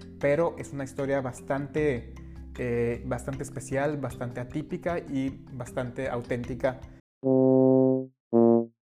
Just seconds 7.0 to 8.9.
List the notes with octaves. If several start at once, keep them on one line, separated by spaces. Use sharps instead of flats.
C3
A#2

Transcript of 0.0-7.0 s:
pero es una historia bastante, eh, bastante especial, bastante atípica y bastante auténtica